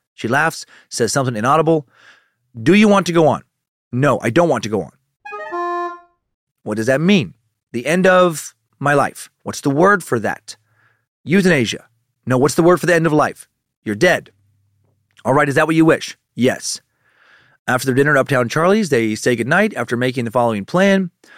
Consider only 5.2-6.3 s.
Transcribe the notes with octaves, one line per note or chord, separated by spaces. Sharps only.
G#5
G#4
D#5
A5
F4